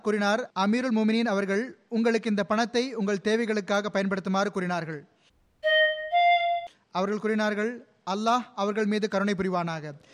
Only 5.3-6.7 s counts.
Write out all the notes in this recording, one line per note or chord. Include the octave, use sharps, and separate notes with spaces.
D#5
F5